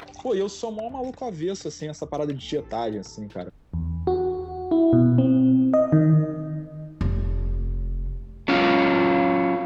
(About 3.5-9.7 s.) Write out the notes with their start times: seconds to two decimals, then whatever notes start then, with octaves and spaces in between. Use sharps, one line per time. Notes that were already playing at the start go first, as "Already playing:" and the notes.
3.74 E2
4.07 F#4
4.71 E4
4.93 B2
5.18 C4
5.74 D#5
5.92 D#3
7.01 F1
8.48 F#3 C#4 F4 F5